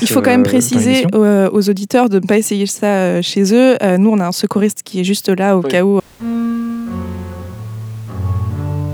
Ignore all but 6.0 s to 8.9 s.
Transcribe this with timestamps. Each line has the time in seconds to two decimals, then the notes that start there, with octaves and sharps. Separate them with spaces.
6.20 A#3
6.86 F2 F#3
7.46 A2
8.08 F#2 A2
8.53 D3